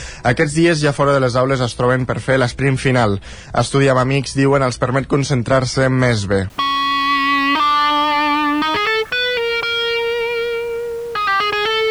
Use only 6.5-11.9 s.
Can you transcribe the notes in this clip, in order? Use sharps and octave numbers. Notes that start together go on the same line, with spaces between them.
C#4
D#4
D4
D#4
G#4
A4
B4
A#4
A#4
G#4
G4
G#4
G#4
A4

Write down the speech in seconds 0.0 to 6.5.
Aquests dies ja fora de les aules es troben per fer l'esprint final. Estudiar amb amics, diuen, els permet concentrar-se més bé.